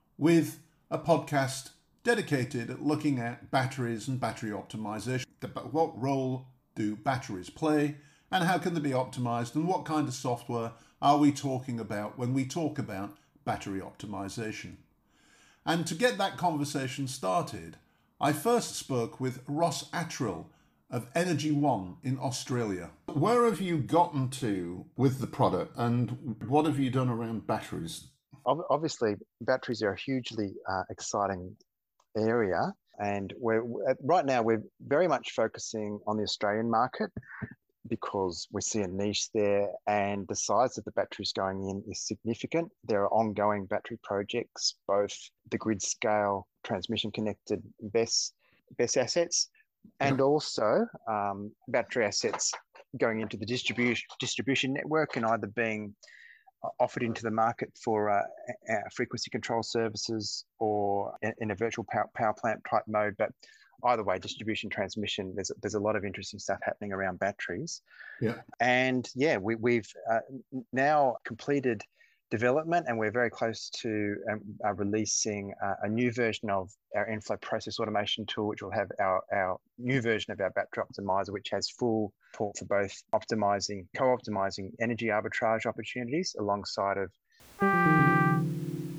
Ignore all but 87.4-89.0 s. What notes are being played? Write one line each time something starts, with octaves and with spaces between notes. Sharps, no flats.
G3 G4
F3
D#3
C#3
F3
D#3